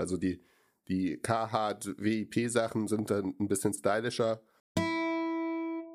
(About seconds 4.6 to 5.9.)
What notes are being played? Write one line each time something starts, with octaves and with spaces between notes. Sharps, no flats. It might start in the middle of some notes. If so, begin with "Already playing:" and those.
E4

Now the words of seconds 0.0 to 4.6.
Also die, Die Carhartt WIP Sachen sind dann ein bisschen stylischer,